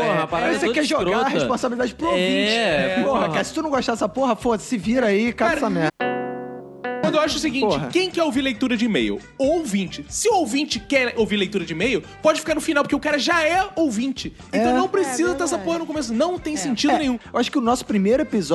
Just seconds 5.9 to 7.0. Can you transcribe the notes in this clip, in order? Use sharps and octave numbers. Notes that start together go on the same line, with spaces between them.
C#2 C#3 F#3 B3
B3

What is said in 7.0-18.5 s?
Quando eu acho o seguinte, Porra. quem quer ouvir leitura de e-mail? Ouvinte. Se o ouvinte quer ouvir leitura de e-mail, pode ficar no final, porque o cara já é ouvinte. Então É. não precisa É ter essa porra no começo. Não tem sentido É, nenhum. Eu acho que o nosso primeiro episódio